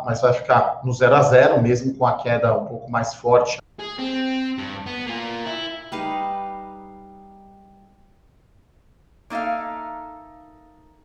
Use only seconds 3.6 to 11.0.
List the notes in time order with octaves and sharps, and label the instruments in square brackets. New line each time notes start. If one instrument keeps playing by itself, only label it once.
[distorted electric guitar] G#4
C4
G2
B3
A#3 F4
E4
[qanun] G3 D#4 B4 F5
[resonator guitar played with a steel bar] A#3 D#4 A4 E5 F5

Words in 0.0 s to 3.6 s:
mas vai ficar no zero a zero, mesmo com a queda um pouco mais forte